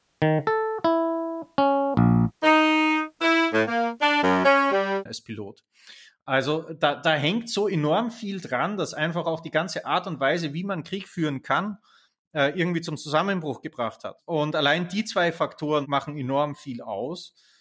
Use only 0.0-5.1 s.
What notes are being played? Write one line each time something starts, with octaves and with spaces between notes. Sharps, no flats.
D#3
A4
E4
C#4
A#1
D#4
E4
A2
A#3
D4
F#2
C#4
G3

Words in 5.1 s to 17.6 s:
als Pilot. Also da, da hängt so enorm viel dran, dass einfach auch die ganze Art und Weise, wie man Krieg führen kann, äh, irgendwie zum Zusammenbruch gebracht hat. Und allein die zwei Faktoren machen enorm viel aus.